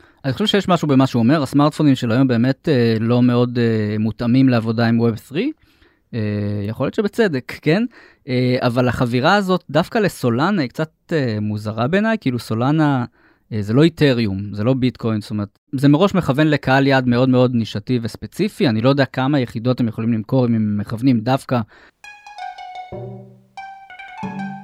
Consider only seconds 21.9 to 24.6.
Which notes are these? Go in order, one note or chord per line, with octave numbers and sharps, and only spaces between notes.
G#5
G#5
F#5
G5
F#5
F#5
B2 G3
G5
F#5
G5
F#5
A5
D3 G3 G#5
G5